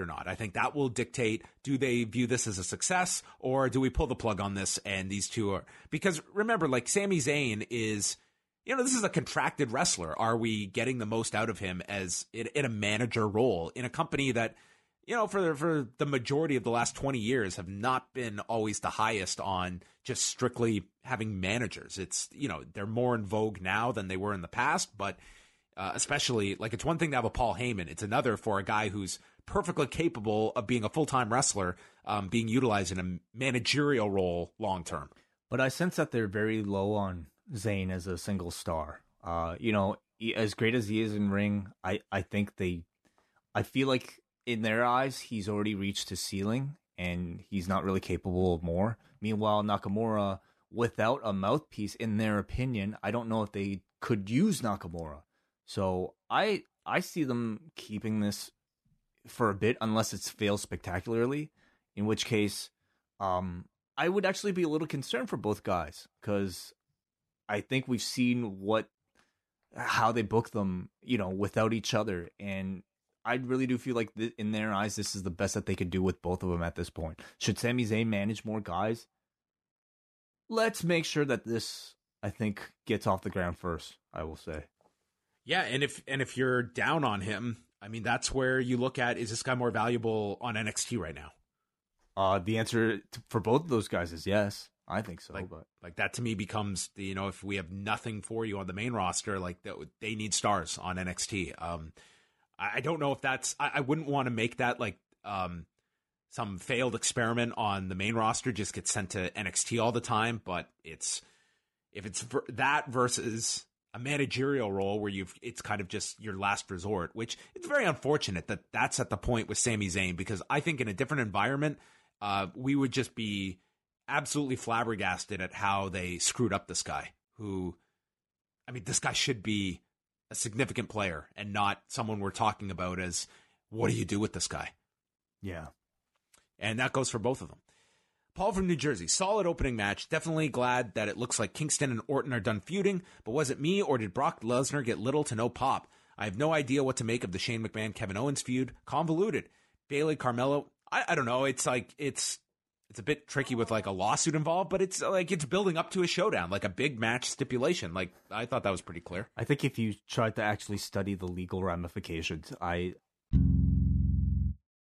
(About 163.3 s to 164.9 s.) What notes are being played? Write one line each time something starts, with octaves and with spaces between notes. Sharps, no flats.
C2 F2